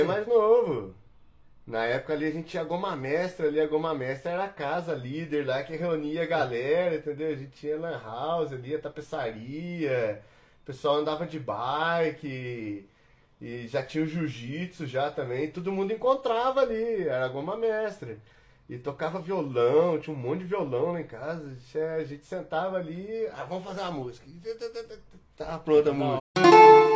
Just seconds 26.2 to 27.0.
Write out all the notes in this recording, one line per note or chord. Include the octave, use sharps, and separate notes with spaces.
F#3
F4
A4